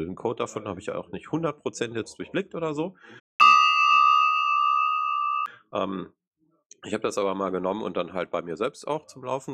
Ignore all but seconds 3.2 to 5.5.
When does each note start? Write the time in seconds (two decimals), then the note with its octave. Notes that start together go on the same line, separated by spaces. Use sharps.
3.40 D6 D#6 E7